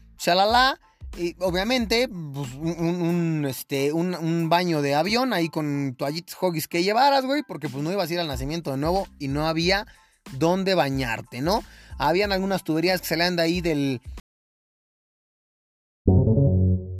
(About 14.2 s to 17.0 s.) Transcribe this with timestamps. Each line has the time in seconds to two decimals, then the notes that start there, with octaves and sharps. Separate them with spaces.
16.07 F#2
16.17 C3
16.27 A2
16.36 C#3
16.46 F#2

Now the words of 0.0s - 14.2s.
shalala. Y obviamente, pues, un, este, un, baño de avión ahí con toallitas hoggies que llevaras, güey, porque pues no ibas a ir al nacimiento de nuevo y no había dónde bañarte, ¿no? Habían algunas tuberías que salían de ahí del,